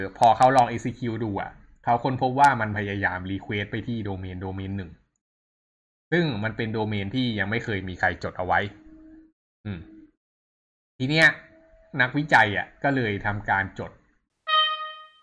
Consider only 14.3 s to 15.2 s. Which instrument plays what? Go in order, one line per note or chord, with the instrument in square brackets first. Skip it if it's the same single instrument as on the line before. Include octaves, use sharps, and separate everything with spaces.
[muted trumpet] D#5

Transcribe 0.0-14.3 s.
พอเขาลอง execute ดูอะ เขาค้นพบว่ามันพยายาม request ไปที่โดเมนโดเมนหนึ่ง ซึ่งมันเป็นโดเมนที่ยังไม่เคยมีใครจดเอาไว้อืมทีเนี้ยนักวิจัยอะ ก็เลยทำการจด